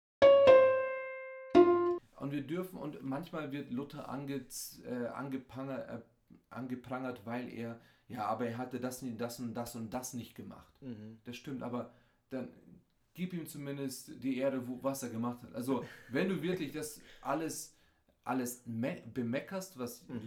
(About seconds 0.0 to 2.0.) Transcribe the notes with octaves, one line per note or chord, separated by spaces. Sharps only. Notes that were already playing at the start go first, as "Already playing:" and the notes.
C#5
C5
F4